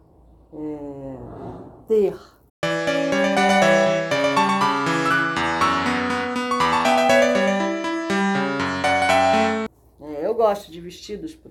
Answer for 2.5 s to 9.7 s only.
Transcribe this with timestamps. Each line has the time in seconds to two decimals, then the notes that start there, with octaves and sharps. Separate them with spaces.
2.63 E3 D5
2.87 C#4 D5
3.12 G3 C#5
3.24 D5
3.37 G3 D5 F#5
3.49 D5 F#5
3.62 E3 C#5 E5
3.86 E3
4.11 C#3 D5
4.24 D5
4.36 G3 A5 C#6
4.49 A5 C#6
4.61 C#3 B5 D6
4.86 E3
5.06 E6
5.11 E3 D6 F#6
5.36 E2
5.61 F#2 C#6 E6
5.86 B3
6.10 B3
6.36 B3
6.51 C#6
6.60 E2 B5 D6
6.73 A5 C#6
6.85 B3 E5 G5
6.98 E5 G5
7.09 B3 C#5 E5
7.22 D5
7.35 G3 C#5
7.47 D5
7.60 E4
7.84 E4
8.10 G3
8.35 C#3
8.59 F#2
8.84 F#2 D5 F#5
9.02 F#5
9.09 F#2 E5 G5
9.33 A3